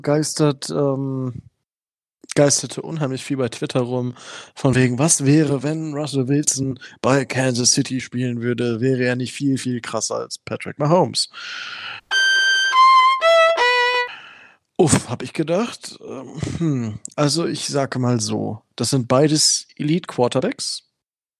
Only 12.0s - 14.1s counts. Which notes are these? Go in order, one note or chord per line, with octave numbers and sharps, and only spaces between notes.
G6
C6
E5
B4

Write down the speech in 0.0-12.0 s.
geistert ähm, geisterte unheimlich viel bei Twitter rum, von wegen, was wäre, wenn Russell Wilson bei Kansas City spielen würde, wäre er nicht viel, viel krasser als Patrick Mahomes.